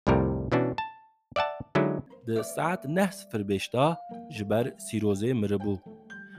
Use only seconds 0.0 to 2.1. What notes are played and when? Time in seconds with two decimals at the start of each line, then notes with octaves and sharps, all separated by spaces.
0.07 C2 F2 A2 C3 G3 A#4
0.52 B2 E3 C#4 D4 F#4
0.78 A5
1.36 D5 E5 F#5 A5
1.75 D3 F#3 G#3 D#4 E4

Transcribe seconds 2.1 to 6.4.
di saet neh sifir beş da ji ber sîrozê miribû.